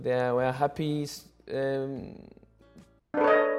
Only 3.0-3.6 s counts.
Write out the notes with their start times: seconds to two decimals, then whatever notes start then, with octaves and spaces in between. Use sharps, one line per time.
3.14 D4
3.17 B4
3.21 A4
3.24 C#5
3.28 D#5